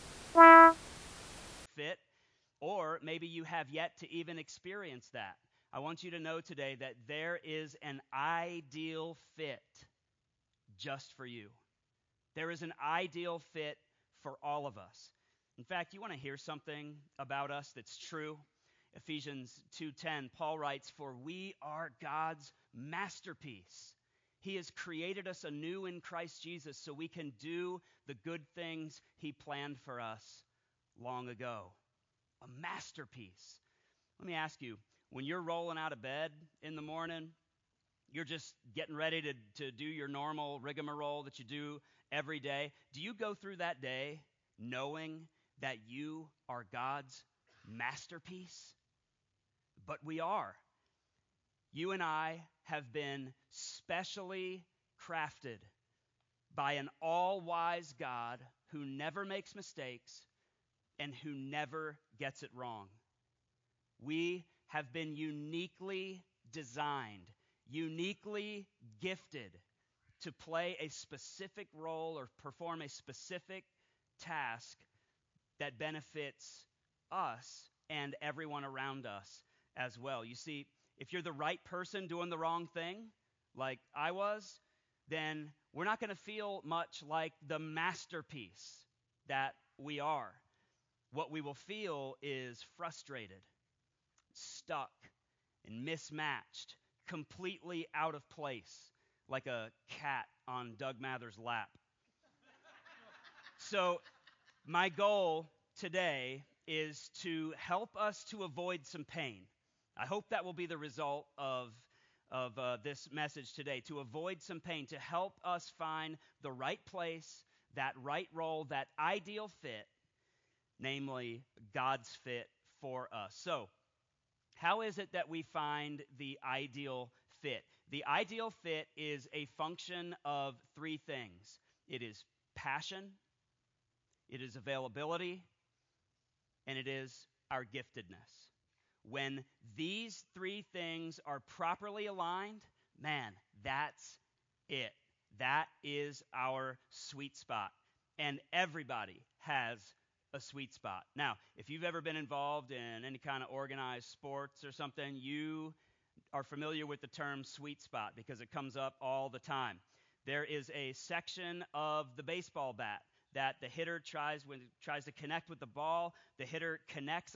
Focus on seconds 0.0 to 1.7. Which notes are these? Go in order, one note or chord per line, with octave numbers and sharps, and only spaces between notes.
E4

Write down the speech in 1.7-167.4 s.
fit, or maybe you have yet to even experience that. I want you to know today that there is an ideal fit just for you. There is an ideal fit for all of us. In fact, you want to hear something about us that's true? Ephesians 2:10 Paul writes for we are God's masterpiece. He has created us anew in Christ Jesus so we can do the good things he planned for us long ago. A masterpiece. Let me ask you, when you're rolling out of bed in the morning, you're just getting ready to, to do your normal rigmarole that you do every day. Do you go through that day knowing that you are God's masterpiece? But we are. You and I have been specially crafted by an all wise God who never makes mistakes and who never gets it wrong. We have been uniquely designed, uniquely gifted to play a specific role or perform a specific task that benefits us and everyone around us as well. You see, if you're the right person doing the wrong thing, like I was, then we're not going to feel much like the masterpiece that we are. What we will feel is frustrated, stuck, and mismatched, completely out of place, like a cat on Doug Mather's lap. so, my goal today is to help us to avoid some pain. I hope that will be the result of, of uh, this message today to avoid some pain, to help us find the right place, that right role, that ideal fit, namely God's fit for us. So, how is it that we find the ideal fit? The ideal fit is a function of three things it is passion, it is availability, and it is our giftedness. When these three things are properly aligned, man, that's it. That is our sweet spot. And everybody has a sweet spot. Now, if you've ever been involved in any kind of organized sports or something, you are familiar with the term sweet spot because it comes up all the time. There is a section of the baseball bat that the hitter tries when tries to connect with the ball, the hitter connects